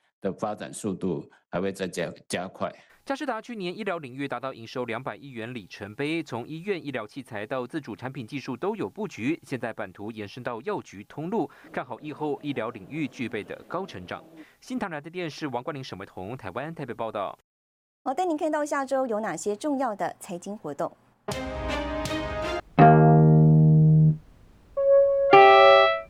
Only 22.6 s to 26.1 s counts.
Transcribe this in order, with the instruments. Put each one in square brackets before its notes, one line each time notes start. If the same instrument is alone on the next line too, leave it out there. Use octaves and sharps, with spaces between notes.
[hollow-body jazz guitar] D#2 A#3
[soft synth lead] C#5
[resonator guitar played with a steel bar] G4 [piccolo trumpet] E5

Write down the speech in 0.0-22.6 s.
的发展速度还会再加加快。嘉士达去年医疗领域达到营收两百亿元里程碑，从医院医疗器材到自主产品技术都有布局。现在版图延伸到药局通路，看好以后医疗领域具备的高成长。新唐来的电视王冠玲、沈伟彤，台湾台北报道。好，带您看到下周有哪些重要的财经活动。